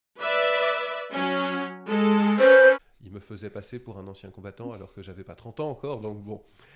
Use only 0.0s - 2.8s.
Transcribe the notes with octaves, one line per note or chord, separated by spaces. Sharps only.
B4 D5 E5
F#3 C#4
G#3 A4
C#4 B4 C5